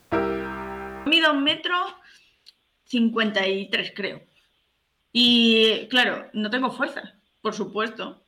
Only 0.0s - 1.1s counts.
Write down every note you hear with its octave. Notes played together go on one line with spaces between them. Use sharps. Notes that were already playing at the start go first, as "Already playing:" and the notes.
C2 E4 G4 A#4 E6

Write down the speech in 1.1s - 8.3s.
mido un metro 53, creo. Y claro, no tengo fuerza, por supuesto.